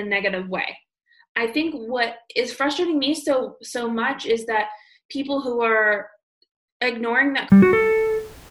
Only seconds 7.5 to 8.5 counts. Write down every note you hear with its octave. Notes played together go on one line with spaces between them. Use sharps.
G3
F#4
A4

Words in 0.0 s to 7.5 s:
negative way. I think what is frustrating me so so much is that people who are ignoring that